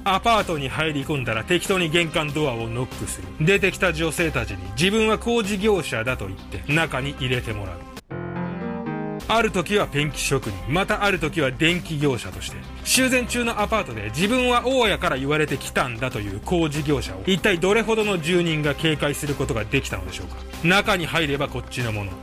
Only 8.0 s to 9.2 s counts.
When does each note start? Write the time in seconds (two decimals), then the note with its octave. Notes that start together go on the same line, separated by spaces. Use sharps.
8.10 F1 F3
8.36 F2
8.48 G3
8.61 A#3
8.85 D#3 G#3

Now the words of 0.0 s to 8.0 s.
アパートに入り込んだら適当に玄関ドアをノックする。出てきた女性たちに自分は工事業者だと言って中に入れてもらう。